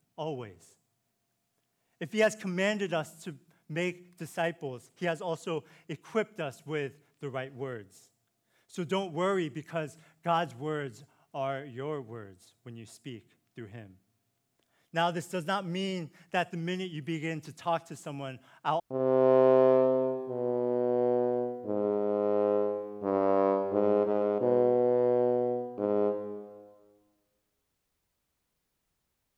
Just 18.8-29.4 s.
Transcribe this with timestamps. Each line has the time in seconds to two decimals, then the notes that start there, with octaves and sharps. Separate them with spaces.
18.92 C3
20.30 B2
21.66 G#2
23.03 G2
23.72 G#2
24.07 G#2
24.41 B2
25.78 G#2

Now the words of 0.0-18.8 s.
Always. If he has commanded us to make disciples, he has also equipped us with the right words. So don't worry because God's words are your words when you speak through Him. Now, this does not mean that the minute you begin to talk to someone out